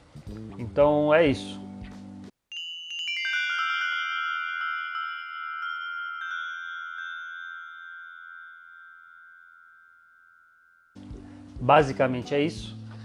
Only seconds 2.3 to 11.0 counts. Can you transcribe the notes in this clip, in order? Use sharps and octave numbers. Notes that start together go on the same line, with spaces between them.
F7
F#7
F7
F#7
D7
C7
G6
F#6
F6
E6
F6
F#6
F6
E6
E6
F6
G6
F#6
G6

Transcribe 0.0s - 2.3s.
Então é isso.